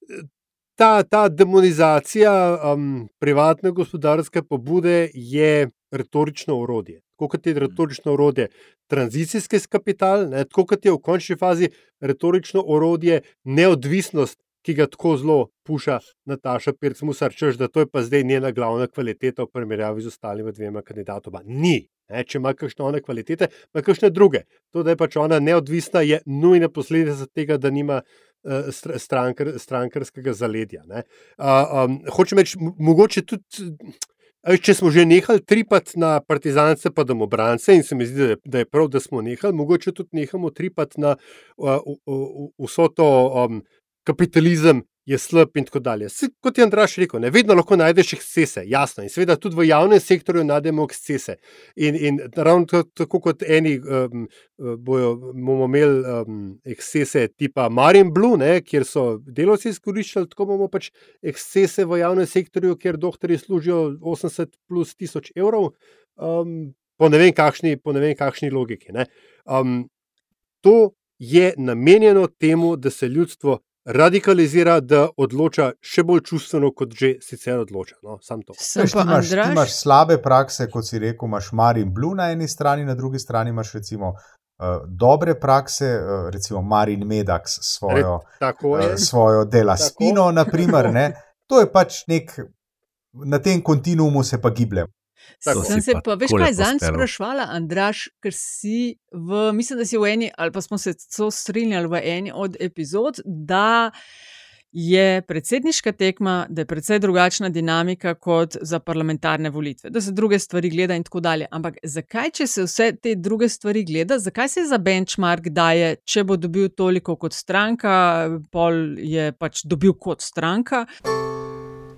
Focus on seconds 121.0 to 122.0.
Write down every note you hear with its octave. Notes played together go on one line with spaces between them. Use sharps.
C3 A4 C#6